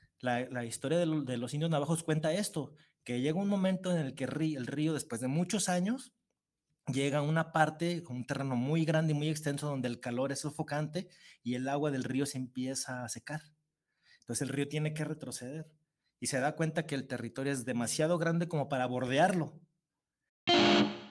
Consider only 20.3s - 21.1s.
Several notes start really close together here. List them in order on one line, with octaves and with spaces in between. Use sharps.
F4 D4 G#3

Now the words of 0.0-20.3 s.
la, la historia de, lo, de, los indios navajos cuenta esto, que llega un momento en el que el río, el río después de muchos años, llega a una parte, un terreno muy grande y muy extenso donde el calor es sofocante y el agua del río se empieza a secar. Entonces el río tiene que retroceder y se da cuenta que el territorio es demasiado grande como para bordearlo